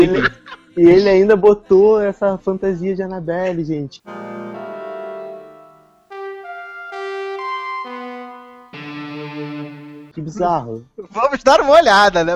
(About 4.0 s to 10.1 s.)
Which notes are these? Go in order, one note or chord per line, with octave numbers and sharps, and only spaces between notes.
A#2 F3 G3 G#3
D#3 G3 A3 F#4 E5 F5
G4
F5
G4
C6
B3
D3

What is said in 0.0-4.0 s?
ele, e ele ainda botou essa fantasia de Annabelle, gente.